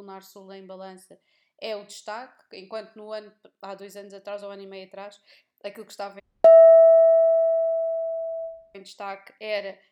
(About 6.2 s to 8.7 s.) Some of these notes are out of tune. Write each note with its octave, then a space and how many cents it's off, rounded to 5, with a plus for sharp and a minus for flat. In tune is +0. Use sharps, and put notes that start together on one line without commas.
E5 -5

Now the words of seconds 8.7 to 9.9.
em destaque era